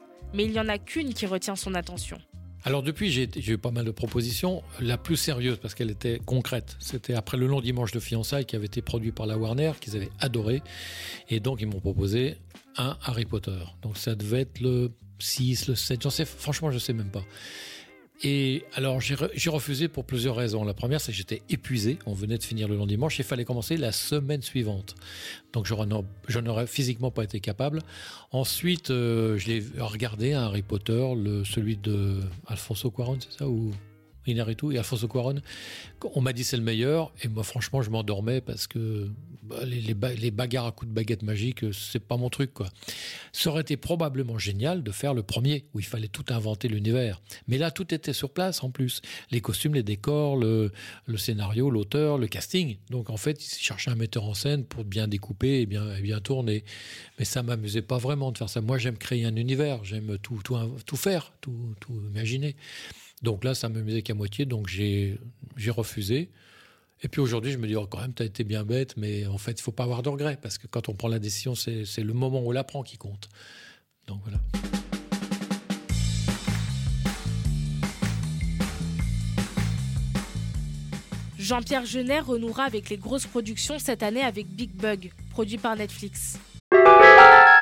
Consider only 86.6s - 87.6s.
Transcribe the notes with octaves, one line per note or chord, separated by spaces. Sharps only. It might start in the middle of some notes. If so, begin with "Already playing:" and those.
F#4 G4 E5
G4 B4 G#5 D6
G#4 A4 C5 E6 G#6 B6
F#5 G5 A#5 E6 F6
A5 A6
G#6